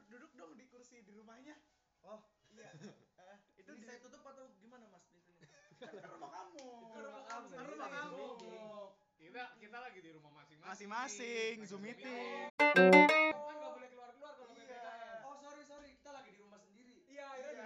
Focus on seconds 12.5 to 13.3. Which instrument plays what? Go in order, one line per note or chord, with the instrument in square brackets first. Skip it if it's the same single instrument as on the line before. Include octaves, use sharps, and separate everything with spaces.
[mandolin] D4
[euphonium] F#3 [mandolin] C4
[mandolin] D4
D#4